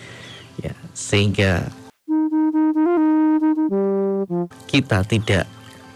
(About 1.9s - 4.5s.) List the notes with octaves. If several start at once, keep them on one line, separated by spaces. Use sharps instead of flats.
D#4
D#4
D#4
D#4
F4
D#4
D#4
D#4
G3
F3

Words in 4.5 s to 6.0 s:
kita tidak